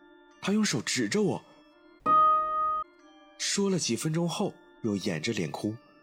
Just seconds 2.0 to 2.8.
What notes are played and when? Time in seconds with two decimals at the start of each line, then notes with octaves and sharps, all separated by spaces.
2.06 D#5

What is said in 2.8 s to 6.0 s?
说了几分钟后，又掩着脸哭，